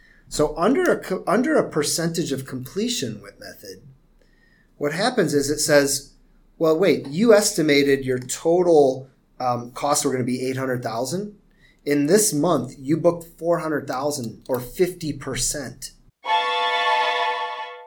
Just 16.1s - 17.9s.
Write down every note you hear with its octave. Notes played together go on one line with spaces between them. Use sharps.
B4 D#5 F5 A5 B5 C#6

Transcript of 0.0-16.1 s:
So under a under a percentage of completion WIP method, what happens is it says, well, wait, you estimated your total um, costs were going to be eight hundred thousand. In this month, you booked four hundred thousand or fifty percent